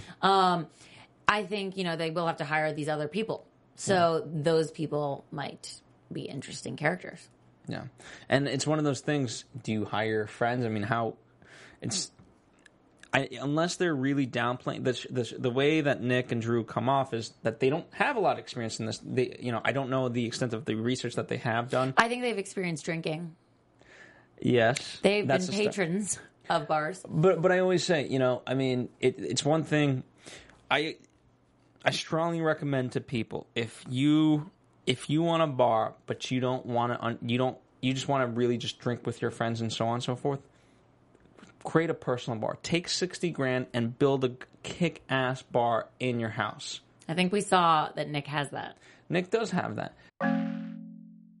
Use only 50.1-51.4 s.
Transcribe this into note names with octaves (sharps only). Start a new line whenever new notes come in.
F3 A3 C4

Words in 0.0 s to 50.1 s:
um, I think, you know, they will have to hire these other people. So those people might be interesting characters. Yeah, and it's one of those things. Do you hire friends? I mean, how? It's I, unless they're really downplaying the, the the way that Nick and Drew come off is that they don't have a lot of experience in this. They, you know, I don't know the extent of the research that they have done. I think they've experienced drinking. Yes, They've been patrons of bars. But but I always say, you know, I mean, it, it's one thing. I I strongly recommend to people if you if you want a bar, but you don't want to, un, you don't, you just want to really just drink with your friends and so on and so forth. Create a personal bar. Take sixty grand and build a kick ass bar in your house. I think we saw that Nick has that. Nick does have that.